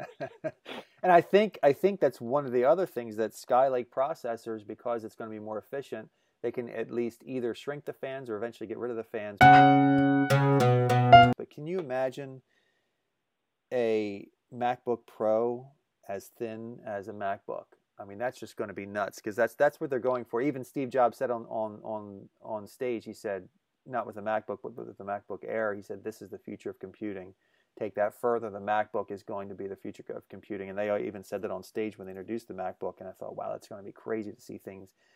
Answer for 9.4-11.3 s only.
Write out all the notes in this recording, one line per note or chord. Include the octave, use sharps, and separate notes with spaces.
C#3 C#4 F#5
C#3 C#4
B2 B3
B2 B3
F5